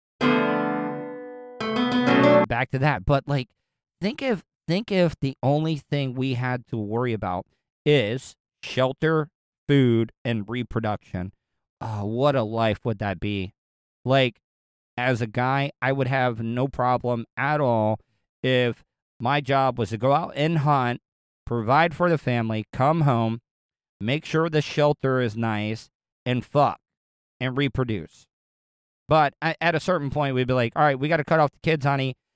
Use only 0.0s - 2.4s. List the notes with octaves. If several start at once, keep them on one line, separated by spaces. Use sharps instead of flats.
D3 F3 A3 B3
A3
B3
B3
B2 F#3 A3 C#4
D4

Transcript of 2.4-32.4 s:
Back to that, but like, think if think if the only thing we had to worry about is shelter, food, and reproduction. Oh, what a life would that be? Like, as a guy, I would have no problem at all if my job was to go out and hunt, provide for the family, come home, make sure the shelter is nice, and fuck and reproduce. But at a certain point, we'd be like, all right, we got to cut off the kids, honey,